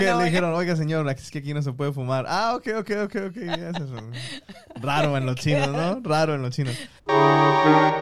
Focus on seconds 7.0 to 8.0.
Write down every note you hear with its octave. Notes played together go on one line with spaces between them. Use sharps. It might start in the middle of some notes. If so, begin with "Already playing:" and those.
D3 E4 G4 G#4 C#5 A#5
D#3 D4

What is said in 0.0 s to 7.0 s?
dije- no le voy a-". dijeron, oiga señor, es que aquí no se puede fumar. Ah, ok, ok, ok, ok. Eso es raro en los chinos, ¿no? Raro en los chinos.